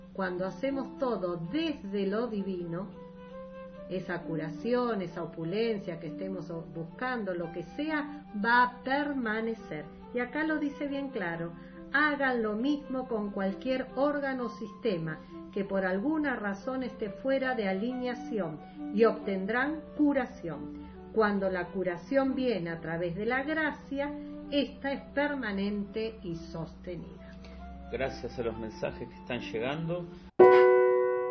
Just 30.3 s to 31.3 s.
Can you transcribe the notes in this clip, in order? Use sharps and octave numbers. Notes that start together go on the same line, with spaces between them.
F#4 B4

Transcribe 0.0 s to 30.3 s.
cuando hacemos todo desde lo divino, esa curación, esa opulencia que estemos buscando, lo que sea, va a permanecer. Y acá lo dice bien claro, hagan lo mismo con cualquier órgano o sistema que por alguna razón esté fuera de alineación y obtendrán curación. Cuando la curación viene a través de la gracia, esta es permanente y sostenida. Gracias a los mensajes que están llegando,